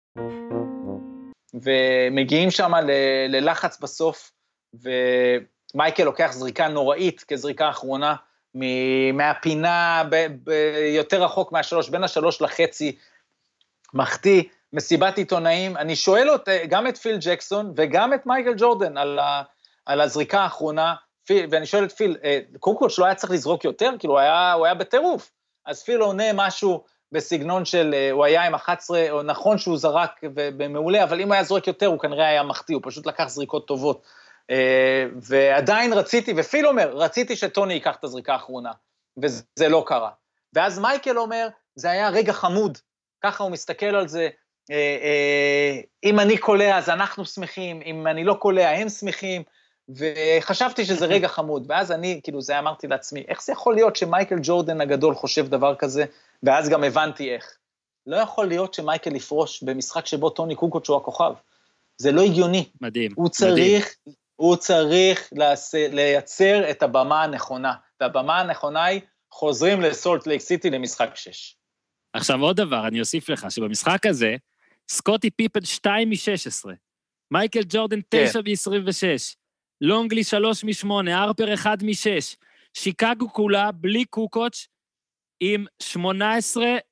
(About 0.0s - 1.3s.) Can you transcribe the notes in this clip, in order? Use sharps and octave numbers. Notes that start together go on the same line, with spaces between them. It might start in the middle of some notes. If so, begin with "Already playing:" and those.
A#2 A#3
A#2 C4
G2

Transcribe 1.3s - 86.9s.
ומגיעים שם ללחץ בסוף, ומייקל לוקח זריקה נוראית כזריקה אחרונה, מהפינה ב, ב, יותר רחוק מהשלוש, בין השלוש לחצי, מחטיא, מסיבת עיתונאים, אני שואל אות, גם את פיל ג'קסון וגם את מייקל ג'ורדן על, ה, על הזריקה האחרונה, פיל, ואני שואל את פיל, אה, קודם כל שלא היה צריך לזרוק יותר, כאילו הוא היה, הוא היה בטירוף, אז פיל עונה משהו, בסגנון של, אה, הוא היה עם 11, או נכון שהוא זרק במעולה, אבל אם היה זורק יותר, הוא כנראה היה מחטיא, הוא פשוט לקח זריקות טובות. אה, ועדיין רציתי, ופיל אומר, רציתי שטוני ייקח את הזריקה האחרונה, וזה לא קרה. ואז מייקל אומר, זה היה רגע חמוד, ככה הוא מסתכל על זה, אה, אם אני קולע אז אנחנו שמחים, אם אני לא קולע הם שמחים, וחשבתי שזה רגע חמוד, ואז אני, כאילו, זה אמרתי לעצמי, איך זה יכול להיות שמייקל ג'ורדן הגדול חושב דבר כזה, ואז גם הבנתי איך. לא יכול להיות שמייקל יפרוש במשחק שבו טוני קוקוץ' הוא הכוכב. זה לא הגיוני. מדהים. הוא צריך, מדהים. הוא צריך לייצר את הבמה הנכונה, והבמה הנכונה היא, חוזרים לסולט לייק סיטי למשחק 6. עכשיו עוד דבר, אני אוסיף לך, שבמשחק הזה, סקוטי פיפן 2 מ-16, מייקל ג'ורדן 9 כן. מ-26, לונגלי 3 מ-8, ארפר 1 מ-6, שיקגו כולה בלי קוקוץ' עם 18